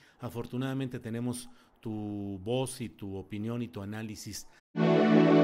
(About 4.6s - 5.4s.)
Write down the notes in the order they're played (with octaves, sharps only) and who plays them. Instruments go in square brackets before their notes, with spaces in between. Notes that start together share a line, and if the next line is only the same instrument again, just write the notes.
[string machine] E3 A3 D4 F#4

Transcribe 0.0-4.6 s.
Afortunadamente tenemos tu voz y tu opinión y tu análisis.